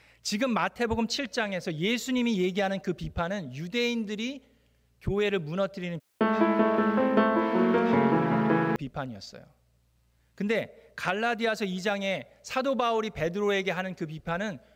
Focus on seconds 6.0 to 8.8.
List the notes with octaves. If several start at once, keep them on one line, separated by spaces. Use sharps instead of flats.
G#3 A3
E4
A3
A3
C4
A3
A#3 E4
F#3
A3 A#3
C#3
E3 A3
C#3
E3